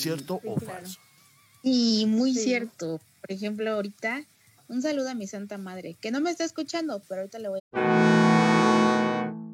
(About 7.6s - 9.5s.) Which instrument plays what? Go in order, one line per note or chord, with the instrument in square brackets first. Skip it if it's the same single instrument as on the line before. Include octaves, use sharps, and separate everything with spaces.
[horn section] B2 D#3 F#4 [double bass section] E3 A3